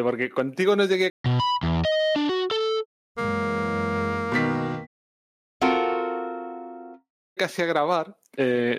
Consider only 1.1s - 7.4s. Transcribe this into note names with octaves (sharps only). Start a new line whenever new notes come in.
B2
B5
E2
D#5
D4
F#4
A4
F#2 E3 G#3 A#3
B2 D#3 B6
C4 F4 F#4 A4 A#4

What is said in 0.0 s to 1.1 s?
porque contigo no llegué